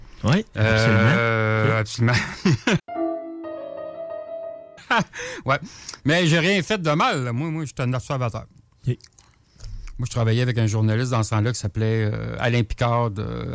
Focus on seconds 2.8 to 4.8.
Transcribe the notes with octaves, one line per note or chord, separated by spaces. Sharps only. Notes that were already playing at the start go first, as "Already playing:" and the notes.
F5
C#4 E4 G#4 E5
D#5
C#5
D5
D#5
E5
D#5
E5
D#5